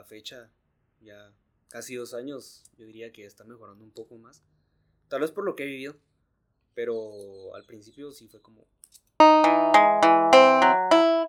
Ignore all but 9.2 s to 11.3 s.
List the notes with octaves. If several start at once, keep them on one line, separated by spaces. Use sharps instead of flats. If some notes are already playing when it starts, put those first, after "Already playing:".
Already playing: D#4
E3
G#3
E3
C4
F#3
E4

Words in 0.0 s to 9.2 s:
fecha, ya casi dos años, yo diría que está mejorando un poco más. Tal vez por lo que he vivido. Pero al principio sí fue como.